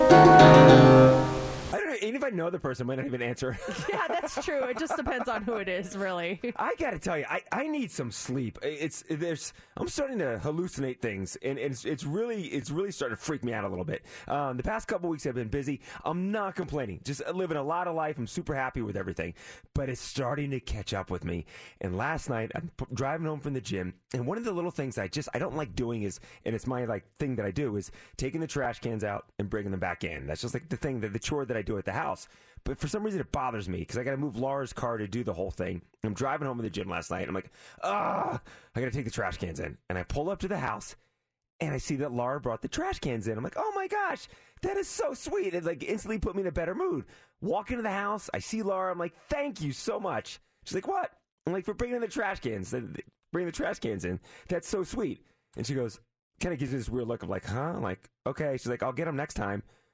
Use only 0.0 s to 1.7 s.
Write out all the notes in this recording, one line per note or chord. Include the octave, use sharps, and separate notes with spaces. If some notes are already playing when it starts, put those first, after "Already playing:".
Already playing: C4 D#4
D#3 A3 F#4
F#4
C3 D#3 A3 D#4
D4
C3 D#3 A3